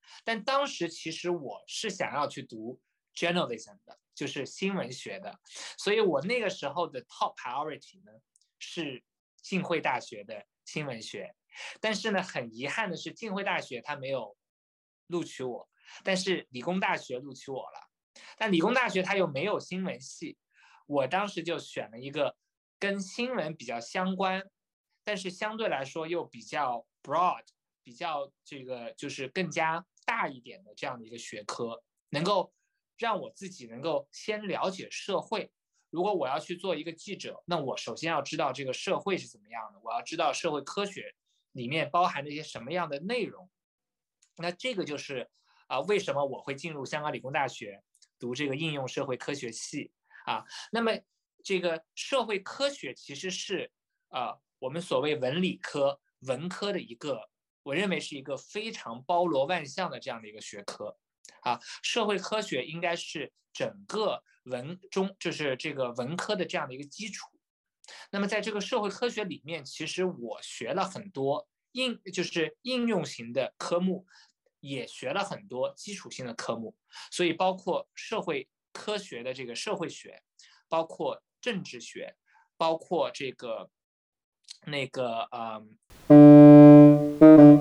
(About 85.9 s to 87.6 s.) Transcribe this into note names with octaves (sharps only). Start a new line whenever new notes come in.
D3
D#3
D3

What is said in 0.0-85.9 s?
但当时其实我是想要去读 journalism 的，就是新闻学的，所以我那个时候的 top priority 呢 是浸会大学的新闻学。但是呢，很遗憾的是，浸会大学它没有录取我，但是理工大学录取我了。但理工大学它又没有新闻系，我当时就选了一个跟新闻比较相关，但是相对来说又比较 broad，比较这个就是更加。大一点的这样的一个学科，能够让我自己能够先了解社会。如果我要去做一个记者，那我首先要知道这个社会是怎么样的，我要知道社会科学里面包含着一些什么样的内容。那这个就是啊，为什么我会进入香港理工大学读这个应用社会科学系啊？那么这个社会科学其实是啊，我们所谓文理科文科的一个。我认为是一个非常包罗万象的这样的一个学科，啊，社会科学应该是整个文中就是这个文科的这样的一个基础。那么在这个社会科学里面，其实我学了很多应就是应用型的科目，也学了很多基础性的科目，所以包括社会科学的这个社会学，包括政治学，包括这个那个呃